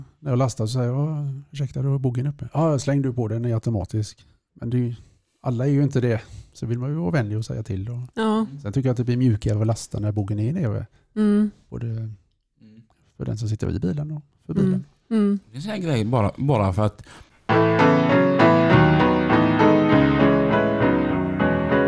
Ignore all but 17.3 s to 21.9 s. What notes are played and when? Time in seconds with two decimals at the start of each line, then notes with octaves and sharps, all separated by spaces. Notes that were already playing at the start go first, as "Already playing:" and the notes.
17.49 A2 E3 A3 E4
17.79 C#3 E3 B3 E4 A4
18.09 C#3 F#3 C#4
18.39 A2 E3 B3 E4
18.70 D#2 D#3 F#3
19.00 D#3 F#3 B3
19.30 A2 E3 B3 D#4
19.59 D#3 G#3 B3 D#4 A4
19.89 C#2 C#3 G#3 D#4
20.19 C#3 E3 G#3 C#4
20.49 A2 G#3 C#4 E4 B4
20.80 C#2 C#3 F#3 B3 D#4
21.09 F#2 D#3 F#3
21.39 E2 B2 G#3 C#4 G#4
21.69 C#3 G#3 C#4 F#4 B4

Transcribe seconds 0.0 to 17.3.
när jag lastar så säger jag, "Ja, ursäkta, du har boggen uppe. Ja, släng du på den, den är automatisk. Men det är alla är ju inte det. Så vill man ju vara vänlig och säga till. Och, Ja. sen tycker jag att det blir mjukare att lasta när boggen är nere. Mm. Både Mm. för den som sitter i bilen och för Mm. bilen. Mm. Det är en grej bara, bara för att